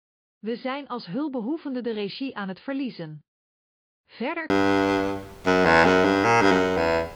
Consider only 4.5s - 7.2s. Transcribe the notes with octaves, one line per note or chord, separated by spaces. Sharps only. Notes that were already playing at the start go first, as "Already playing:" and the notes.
Already playing: G2
F#2
E2
F#2
G2
A#2
G2
F#2
E2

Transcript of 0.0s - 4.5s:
We zijn als hulpbehoevende de regie aan het verliezen. Verder